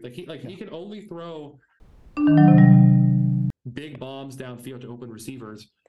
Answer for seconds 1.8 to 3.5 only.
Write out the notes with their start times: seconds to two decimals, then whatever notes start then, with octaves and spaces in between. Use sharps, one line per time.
2.17 D4
2.27 D#3
2.38 F#3
2.48 C3
2.58 G3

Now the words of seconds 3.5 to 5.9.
big bombs downfield to open receivers.